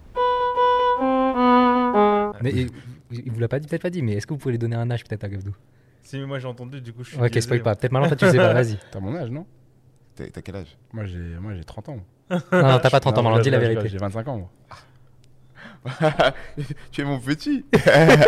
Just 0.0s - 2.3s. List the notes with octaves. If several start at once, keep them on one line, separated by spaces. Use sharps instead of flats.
B4
B4
C4
B3
G#3